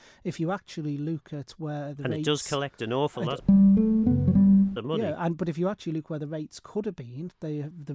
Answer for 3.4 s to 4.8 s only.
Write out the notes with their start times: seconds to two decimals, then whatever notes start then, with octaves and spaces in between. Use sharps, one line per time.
3.48 G3
3.77 A3
4.06 F#2 C#3 B3
4.28 F#3
4.35 G3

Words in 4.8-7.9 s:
of money. Yeah, and but if you actually look where the rates could have been, the the